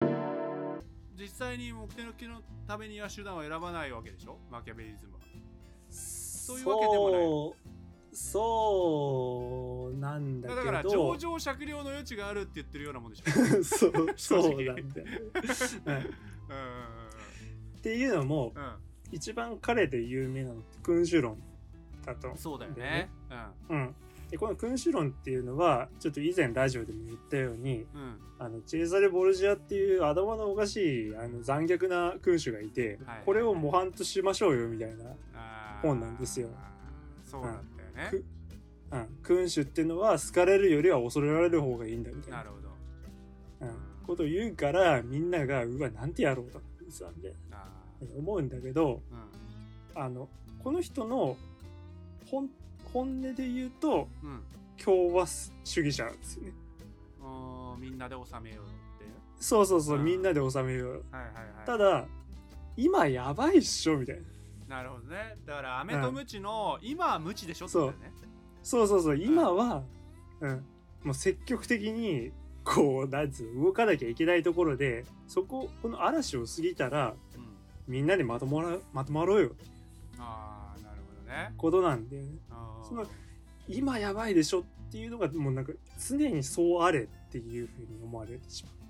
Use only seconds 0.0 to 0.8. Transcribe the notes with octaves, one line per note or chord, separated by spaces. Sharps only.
D3 F#3 A#3 D4 E4